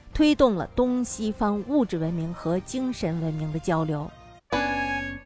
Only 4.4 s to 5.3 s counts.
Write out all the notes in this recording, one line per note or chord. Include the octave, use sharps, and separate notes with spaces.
F#1 B3 C#4 D4 B4 C#5 G#5